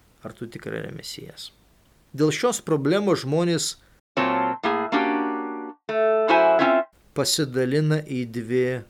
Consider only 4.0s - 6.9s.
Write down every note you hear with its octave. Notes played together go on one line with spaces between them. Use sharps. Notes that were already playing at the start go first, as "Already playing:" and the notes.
A#2 F#3 C4 F4 C#5 A5
A2 A#3 G#4
A#3 C#4 D4 F#4 G4
A3
F#2 E4 F#4 C5 E5 G#5
C4 C#4 F4 C5 E5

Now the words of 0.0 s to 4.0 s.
ar tu tikrai yra mesijas. Dėl šios problemos žmonės